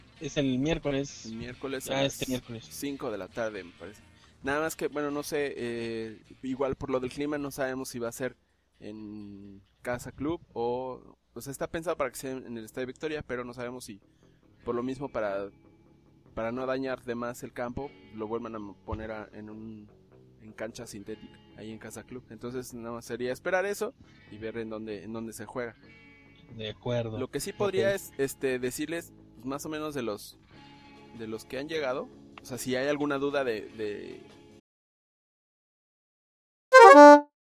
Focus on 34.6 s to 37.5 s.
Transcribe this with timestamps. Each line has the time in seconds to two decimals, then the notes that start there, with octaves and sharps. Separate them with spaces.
36.74 C5
36.79 A#4
36.84 G4
36.89 C#5
36.94 D4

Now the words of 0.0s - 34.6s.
Es el miércoles. El miércoles Ah, a este las miércoles. 5 de la tarde, me parece. Nada más que, bueno, no sé, eh, igual por lo del clima no sabemos si va a ser en Casa Club o, o sea, está pensado para que sea en el Estadio Victoria, pero no sabemos si por lo mismo para para no dañar de más el campo lo vuelvan a poner a- en un en cancha sintética ahí en Casa Club. Entonces nada más sería esperar eso y ver en dónde en dónde se juega. De acuerdo. Lo que sí podría es este decirles pues, más o menos de los de los que han llegado, o sea, si hay alguna duda de, de